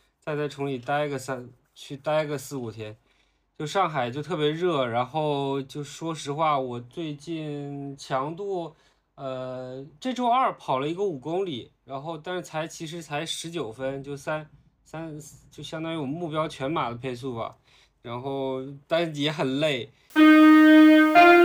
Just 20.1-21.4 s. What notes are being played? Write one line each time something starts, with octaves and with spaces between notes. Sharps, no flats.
D#4
F4